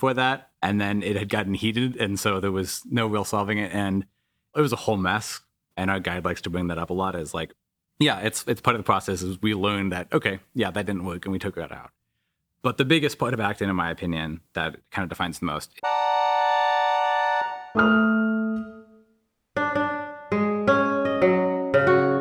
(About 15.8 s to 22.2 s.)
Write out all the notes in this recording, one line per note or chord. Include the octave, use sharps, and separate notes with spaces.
D5 F#5 A5 A#5
A3 D#6 F6
D4
D4
G#3
C#4
D#5
F#3
C#3
F#4